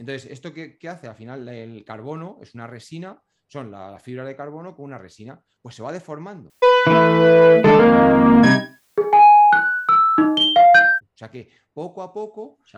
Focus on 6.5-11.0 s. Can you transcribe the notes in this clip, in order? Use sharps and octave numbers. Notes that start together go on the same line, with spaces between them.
B4
E3 A3
D3 D#3 G#3 A4
F2 D#3 G#3 A#3
C3 G3 D#4 G#6
G#4
G#5
F#6
E6
D#4
G7
F5
G6